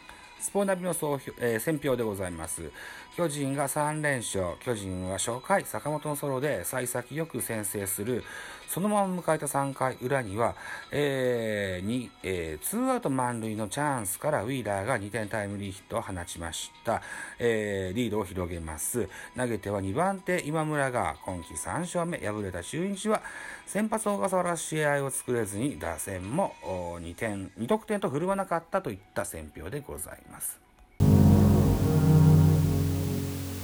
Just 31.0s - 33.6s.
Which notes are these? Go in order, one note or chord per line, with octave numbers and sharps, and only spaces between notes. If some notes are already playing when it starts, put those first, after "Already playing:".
Already playing: G#1 F#2 C#3
D#3
F#1 F#2 C#3
F#1 F#2 C#3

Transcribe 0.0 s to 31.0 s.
スポーナビの総評、えー、選評でございます。巨人が3連勝。巨人は初回、坂本のソロで幸先よく先制する。そのまま迎えた3回裏には、えー、に、えー、ツーアウト満塁のチャンスからウィーラーが2点タイムリーヒットを放ちました。えー、リードを広げます。投げては2番手今村が今季3勝目。敗れた中日は、先発小笠原試合を作れずに打線も2点、2得点と振るわなかったといった選評でございます。